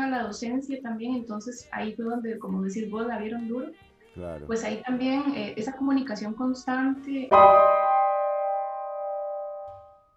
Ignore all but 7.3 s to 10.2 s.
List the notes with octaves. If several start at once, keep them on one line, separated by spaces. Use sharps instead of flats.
D5 D#5 G5 B5 C6 D#6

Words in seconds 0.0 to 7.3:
a la docencia también, entonces ahí fue donde, como decís vos, la vieron duro. Pues ahí también eh, esa comunicación constante